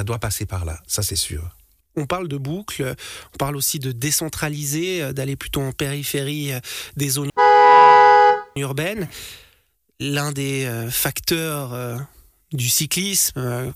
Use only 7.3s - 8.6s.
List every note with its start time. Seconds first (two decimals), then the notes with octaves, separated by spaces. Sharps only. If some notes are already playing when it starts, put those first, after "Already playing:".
7.38 G#4 B4 B5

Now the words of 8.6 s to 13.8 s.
urbaines. L'un des euh, facteurs du cyclisme,